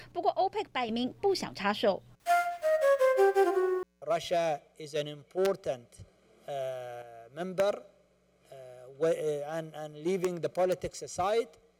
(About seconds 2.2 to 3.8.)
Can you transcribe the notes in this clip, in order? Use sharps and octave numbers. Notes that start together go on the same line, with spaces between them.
F5
D#5
C#5
C5
G4
G4
F4
F#4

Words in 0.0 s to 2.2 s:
不过 OPEC 摆明不想插手。